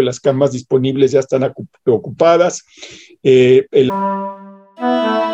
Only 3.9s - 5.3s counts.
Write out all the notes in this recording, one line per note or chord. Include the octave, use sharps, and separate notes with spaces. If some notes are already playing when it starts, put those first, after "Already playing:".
Already playing: G3
B3 E4
A3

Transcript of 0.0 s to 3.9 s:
las camas disponibles ya están ocupadas. El